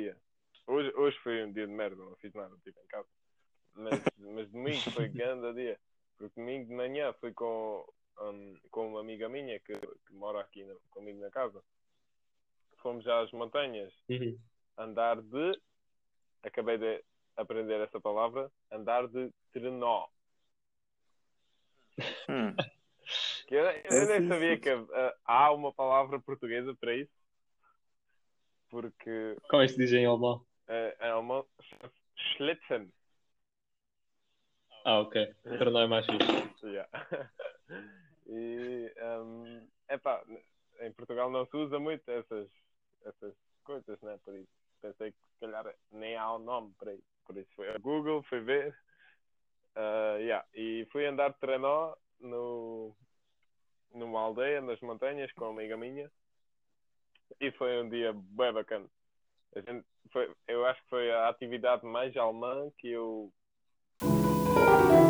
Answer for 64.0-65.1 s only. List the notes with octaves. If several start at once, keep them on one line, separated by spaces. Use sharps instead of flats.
C#2 C#3 E3 B4
B4
B4
A#4
G4
F#4
C#3 E3 E4